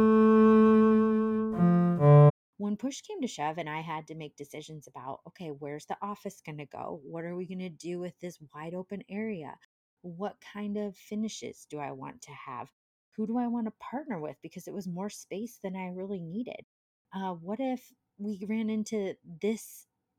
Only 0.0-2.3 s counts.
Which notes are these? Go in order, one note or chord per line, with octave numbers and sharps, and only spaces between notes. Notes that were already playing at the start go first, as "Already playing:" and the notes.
Already playing: A3
F3
D3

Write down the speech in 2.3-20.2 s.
When push came to shove and I had to make decisions about, okay, where's the office going to go? What are we going to do with this wide open area? What kind of finishes do I want to have? who do I want to partner with? Because it was more space than I really needed. Uh, what if we ran into this